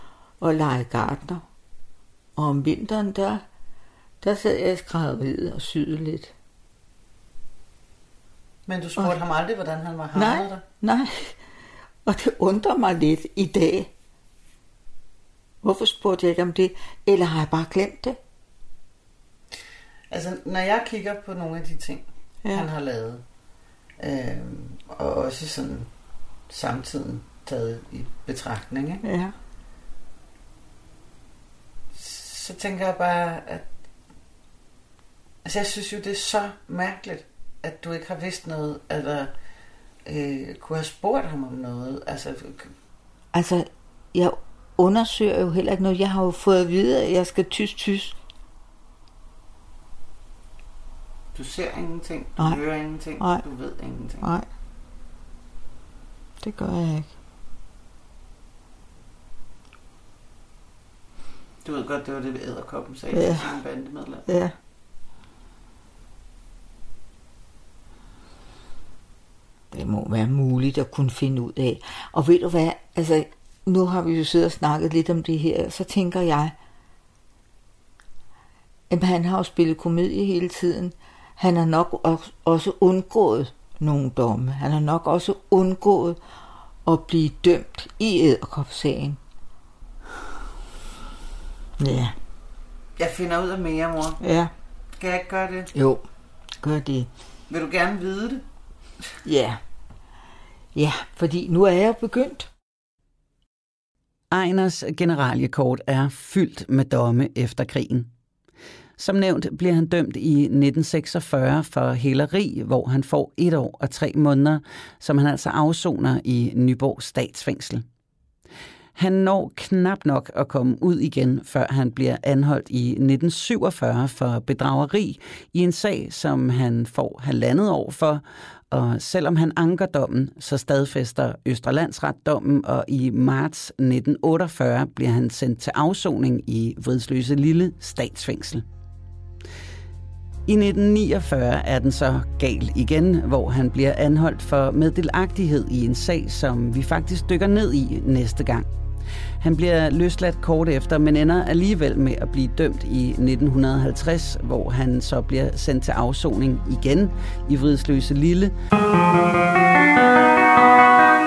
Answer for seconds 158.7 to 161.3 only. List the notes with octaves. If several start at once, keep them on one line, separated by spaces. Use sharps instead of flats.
G#3
F3
F3
F3
F#4
D4
B3
D#4
F#4
B3
F#4
D#4